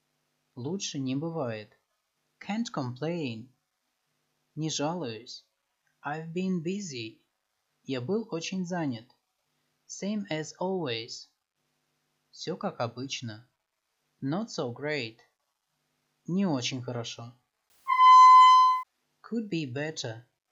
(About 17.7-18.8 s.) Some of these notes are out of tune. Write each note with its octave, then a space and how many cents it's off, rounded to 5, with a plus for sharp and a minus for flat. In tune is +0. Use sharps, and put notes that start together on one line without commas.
C6 -45